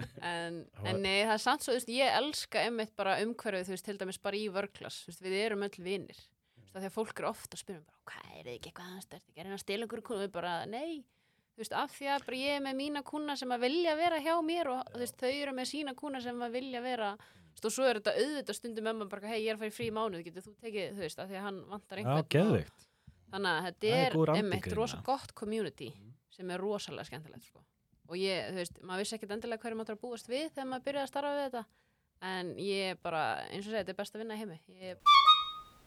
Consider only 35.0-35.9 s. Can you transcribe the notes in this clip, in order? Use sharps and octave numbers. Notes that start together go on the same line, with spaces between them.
D6
C#6
D#6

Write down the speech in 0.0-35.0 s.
en, en nei, það er samt svo, veist, ég elska einmitt bara umhverfið, þú veist, til dæmis bara í veist, við erum öll af því að fólk eru ofta að spyrja hvað er þið ekki eitthvað aðeins, er ekki að reyna að stila einhverju kúna, við bara, nei þú veist, af því að bara ég er með mína kúna sem að vilja vera hjá mér og þú veist, þau eru með sína kúna sem að vilja vera þú veist, og svo er þetta auðvitað stundum með maður bara, hei, ég er að fara í frí mánuð, getur þú tekið, þú veist, af því að hann vantar Já, einhvern geðveikt. Þannig að þetta er er, einmitt rosa gott community sem er rosalega skemmtilegt sko. og ég, þú veist, maður vissi ekkert endilega hverju maður þarf að búast við þegar maður byrjaði að starfa við þetta en ég er bara, eins og segja, þetta er best að vinna heimi ég er